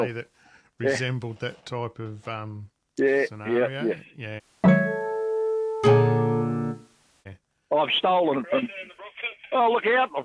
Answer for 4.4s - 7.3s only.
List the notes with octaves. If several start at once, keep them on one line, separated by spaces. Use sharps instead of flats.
D#3 F#3 G#3 C#5 E5
A4
A#2 D3 D#4 G#4 C#5 G#5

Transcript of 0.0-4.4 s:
day that resembled that type of um, Yeah, scenario. yeah, yeah.